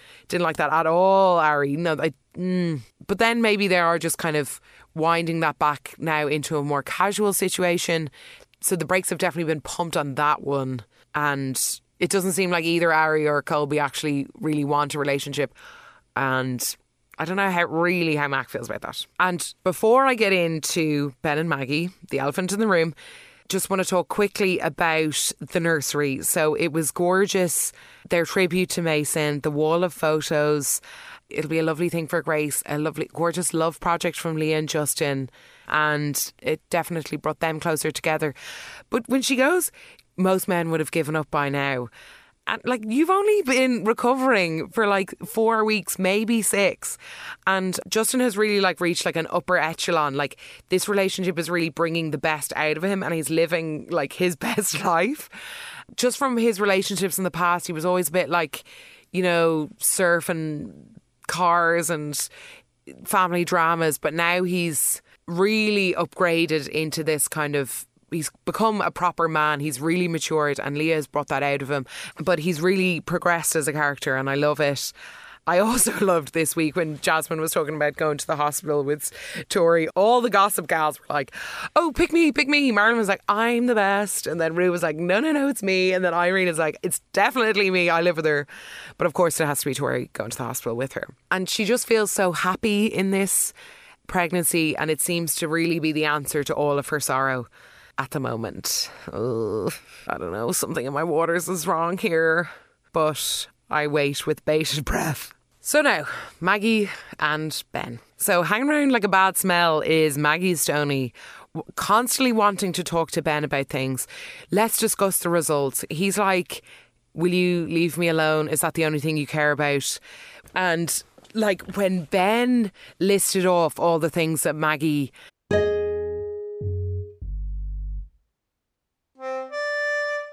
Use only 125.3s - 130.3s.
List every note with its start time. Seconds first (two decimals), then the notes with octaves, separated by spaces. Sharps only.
125.51 E2 G#4 D#5
126.61 F#2
127.22 G1
129.18 C4
129.50 D5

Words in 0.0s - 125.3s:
Didn't like that at all, Ari. No, I. Mm. But then maybe they are just kind of winding that back now into a more casual situation. So the brakes have definitely been pumped on that one, and it doesn't seem like either Ari or Colby actually really want a relationship. And I don't know how really how Mac feels about that. And before I get into Ben and Maggie, the elephant in the room, just want to talk quickly about the nursery. So it was gorgeous. Their tribute to Mason, the wall of photos. It'll be a lovely thing for Grace, a lovely, gorgeous love project from Leah and Justin. And it definitely brought them closer together. But when she goes, most men would have given up by now and like you've only been recovering for like four weeks, maybe six. And Justin has really like reached like an upper echelon. Like this relationship is really bringing the best out of him and he's living like his best life. Just from his relationships in the past, he was always a bit like, you know, surfing cars and family dramas, but now he's really upgraded into this kind of he's become a proper man. He's really matured, and Leah has brought that out of him. But he's really progressed as a character, and I love it. I also loved this week when Jasmine was talking about going to the hospital with Tori. All the gossip gals were like, "Oh, pick me, pick me." Marilyn was like, "I'm the best," and then Roo was like, "No, no, no, it's me." And then Irene is like, "It's definitely me. I live with her." But of course, it has to be Tori going to the hospital with her, and she just feels so happy in this pregnancy, and it seems to really be the answer to all of her sorrow at the moment. I don't know, something in my waters is wrong here, but I wait with bated breath. So now, Maggie and Ben. So hanging around like a bad smell is Maggie Astoni constantly wanting to talk to Ben about things. Let's discuss the results. He's like, Will you leave me alone? Is that the only thing you care about? And like when Ben listed off all the things that Maggie